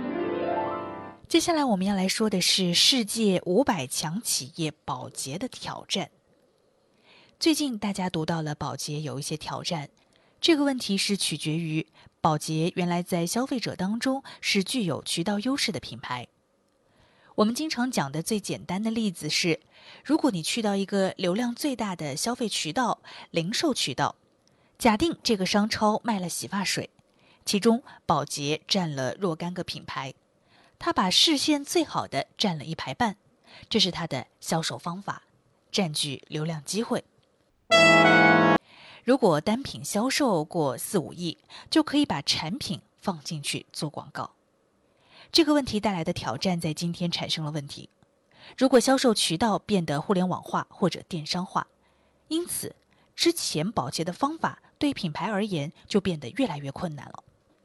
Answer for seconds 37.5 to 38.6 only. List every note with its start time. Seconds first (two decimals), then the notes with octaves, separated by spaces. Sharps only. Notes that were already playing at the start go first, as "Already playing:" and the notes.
37.71 G#2 E3 A#3 C#4 E5
38.04 F#5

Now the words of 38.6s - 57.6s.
如果单品销售过四五亿，就可以把产品放进去做广告。这个问题带来的挑战在今天产生了问题。如果销售渠道变得互联网化或者电商化，因此之前保洁的方法对品牌而言就变得越来越困难了。